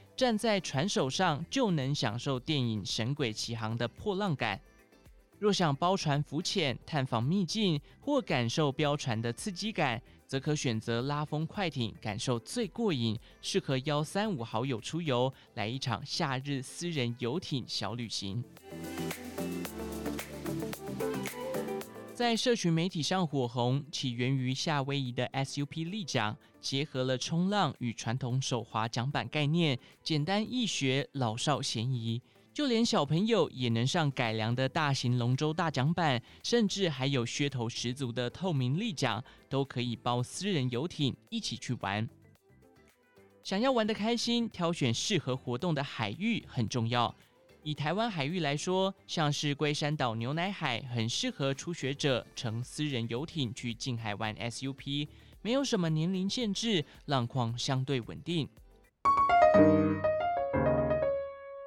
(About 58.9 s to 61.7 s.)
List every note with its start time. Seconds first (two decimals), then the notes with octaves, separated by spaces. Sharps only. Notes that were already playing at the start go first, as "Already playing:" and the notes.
59.05 C#6
59.17 C#6
59.29 F5
59.42 D#5
59.54 G2 D#3 D#5
60.04 D#5
60.20 F5
60.37 C#5
60.53 D#2 C#3 C5
60.66 D#5
60.78 D#5
60.90 D#5
61.02 C#5